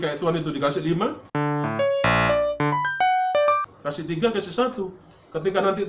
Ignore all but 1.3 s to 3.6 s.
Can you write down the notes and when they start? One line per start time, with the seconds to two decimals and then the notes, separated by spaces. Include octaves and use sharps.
1.35 D3
1.64 A2
1.79 C#5
2.04 A#1
2.29 D5
2.60 D3
2.72 B5
2.85 G6
3.00 F#5
3.35 D5
3.48 D6